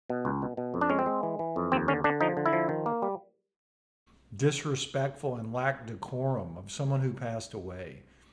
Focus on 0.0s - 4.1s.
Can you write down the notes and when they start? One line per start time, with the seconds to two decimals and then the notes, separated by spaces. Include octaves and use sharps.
0.10 B2
0.25 C#2
0.42 B2
0.57 B2
0.74 F2
0.81 D4
0.90 G#3 C#4
0.99 C4
1.06 G#3
1.23 E3
1.39 E3
1.56 F2
1.72 D#2 C4
1.88 D3 C#4
2.04 D3 D4
2.21 F3 D#4
2.37 D3
2.46 E4
2.53 F3
2.69 D#3
2.86 A#3
3.02 G3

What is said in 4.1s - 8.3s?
disrespectful and lacked decorum of someone who passed away.